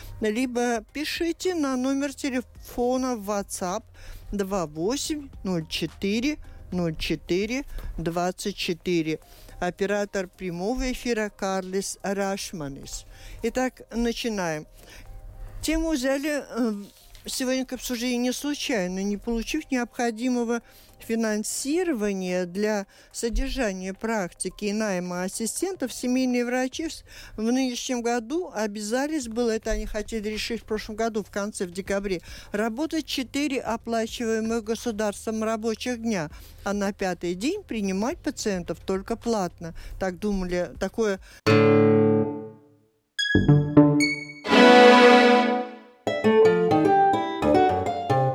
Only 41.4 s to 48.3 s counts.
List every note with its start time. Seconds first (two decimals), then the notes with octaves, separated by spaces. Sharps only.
41.46 A2 D3
43.19 G#6
43.35 G1
43.48 D3
43.77 D3
44.00 C#7
44.48 A3 B3 C#4 E4 B4
46.07 E5
46.24 A3
46.45 F3
46.71 D#3
46.85 G4
47.13 E4
47.42 D2
47.54 F#4
47.69 F#2
47.86 F5
48.10 C3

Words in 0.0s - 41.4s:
либо пишите на номер телефона WhatsApp 2804 04 24. Оператор прямого эфира Карлис Рашманис. Итак, начинаем. Тему взяли э, сегодня к обсуждению не случайно, не получив необходимого финансирование для содержания практики и найма ассистентов семейные врачи в нынешнем году обязались, было это они хотели решить в прошлом году, в конце, в декабре, работать 4 оплачиваемых государством рабочих дня, а на пятый день принимать пациентов только платно. Так думали, такое,